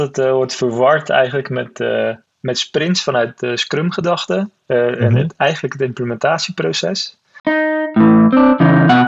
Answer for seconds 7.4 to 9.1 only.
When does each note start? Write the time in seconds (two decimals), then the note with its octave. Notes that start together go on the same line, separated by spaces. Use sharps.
7.47 D#4
7.96 A2 E3
8.33 C4 D4
8.60 C#3 E3 D#4
8.89 B2 F#5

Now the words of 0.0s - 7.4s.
het uh, wordt verward eigenlijk met, uh, met sprints vanuit de Scrum-gedachte uh, mm -hmm. en het, eigenlijk het implementatieproces.